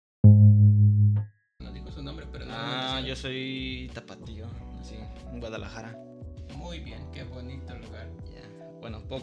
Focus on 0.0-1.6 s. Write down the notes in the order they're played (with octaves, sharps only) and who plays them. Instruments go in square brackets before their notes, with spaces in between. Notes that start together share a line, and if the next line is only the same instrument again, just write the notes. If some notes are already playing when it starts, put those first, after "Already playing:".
[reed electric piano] G#2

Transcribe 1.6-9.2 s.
nos dijo su nombre, pero no. Ah, yo soy tapatío, así, en Guadalajara. Muy bien, qué bonito lugar. Ya. Bueno, ¿puedo